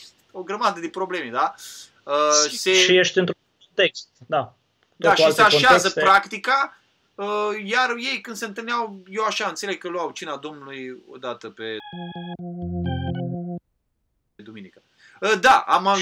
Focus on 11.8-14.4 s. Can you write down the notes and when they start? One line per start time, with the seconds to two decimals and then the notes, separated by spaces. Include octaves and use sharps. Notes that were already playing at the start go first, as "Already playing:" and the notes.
Already playing: G#5
11.93 F3
12.15 F3
12.39 F3
12.62 F2
12.85 C3 G5
13.08 F3
13.15 F#5